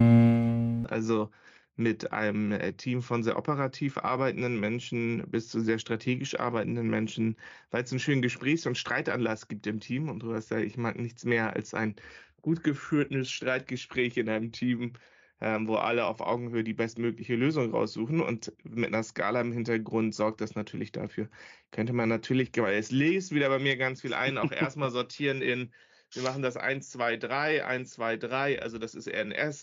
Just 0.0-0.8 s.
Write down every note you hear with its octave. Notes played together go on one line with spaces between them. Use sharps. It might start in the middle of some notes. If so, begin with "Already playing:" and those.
Already playing: A#2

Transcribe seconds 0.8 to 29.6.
Also mit einem äh, Team von sehr operativ arbeitenden Menschen bis zu sehr strategisch arbeitenden Menschen, weil es einen schönen Gesprächs- und Streitanlass gibt im Team. Und du hast ja, ich mag nichts mehr als ein gut geführtes Streitgespräch in einem Team, ähm, wo alle auf Augenhöhe die bestmögliche Lösung raussuchen. Und mit einer Skala im Hintergrund sorgt das natürlich dafür. Könnte man natürlich, es lest wieder bei mir ganz viel ein, auch erstmal sortieren in wir machen das 1, 2, 3, 1, 2, 3, also das ist eher ein S,